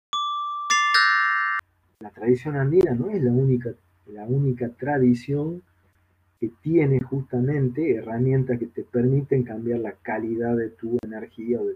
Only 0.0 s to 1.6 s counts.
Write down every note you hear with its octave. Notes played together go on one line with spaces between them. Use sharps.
D6
D6 A6 C7 F7
E6 F#6 G6 A6 A#6